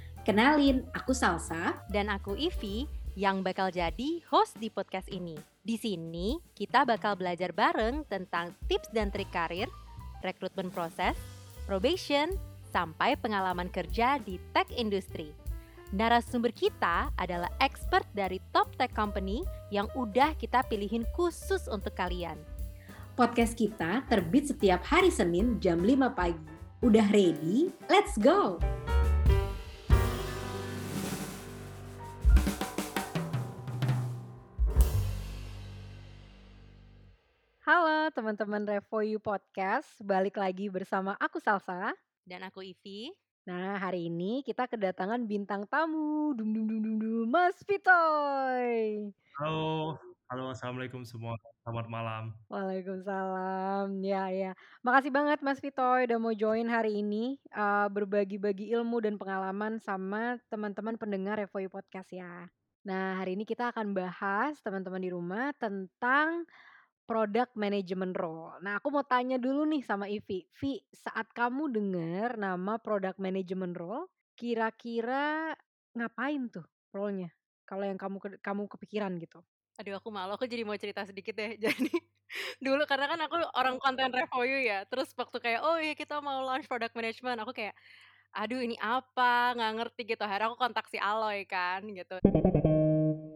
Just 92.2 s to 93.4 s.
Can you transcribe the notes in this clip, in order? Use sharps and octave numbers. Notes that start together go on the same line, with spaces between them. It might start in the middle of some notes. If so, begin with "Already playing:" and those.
G3
D#3
F#3
D3
D#3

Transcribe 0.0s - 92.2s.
Kenalin, aku Salsa. Dan aku Ivi, yang bakal jadi host di podcast ini. Di sini, kita bakal belajar bareng tentang tips dan trik karir, rekrutmen proses, probation, sampai pengalaman kerja di tech industry. Narasumber kita adalah expert dari top tech company yang udah kita pilihin khusus untuk kalian. Podcast kita terbit setiap hari Senin jam 5 pagi. Udah ready? Let's go! Halo teman-teman Revoyu Podcast, balik lagi bersama aku Salsa dan aku Ivi. Nah, hari ini kita kedatangan bintang tamu, dum dum dum dum, dum Mas Vitoy. Halo, halo, assalamualaikum semua. Selamat malam. Waalaikumsalam. Ya, ya. Makasih banget Mas Vitoy udah mau join hari ini uh, berbagi-bagi ilmu dan pengalaman sama teman-teman pendengar Revoy Podcast ya. Nah, hari ini kita akan bahas teman-teman di rumah tentang product management role. Nah, aku mau tanya dulu nih sama Ivi. Vi, saat kamu dengar nama product management role, kira-kira ngapain tuh role-nya? Kalau yang kamu kamu kepikiran gitu. Aduh aku malu, aku jadi mau cerita sedikit deh. Jadi dulu karena kan aku orang konten Revoyu ya, terus waktu kayak, "Oh iya kita mau launch product management," aku kayak, "Aduh ini apa? Nggak ngerti," gitu. Akhirnya aku kontak si Aloy kan gitu.